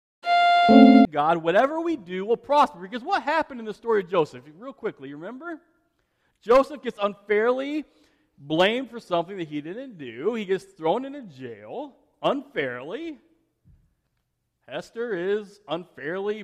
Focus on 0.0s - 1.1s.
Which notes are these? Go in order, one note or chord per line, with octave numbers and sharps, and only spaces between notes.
F5
A3 C4 C#4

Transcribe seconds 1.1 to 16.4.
God, whatever we do will prosper. Because what happened in the story of Joseph? Real quickly, remember? Joseph gets unfairly blamed for something that he didn't do. He gets thrown into jail unfairly. Esther is unfairly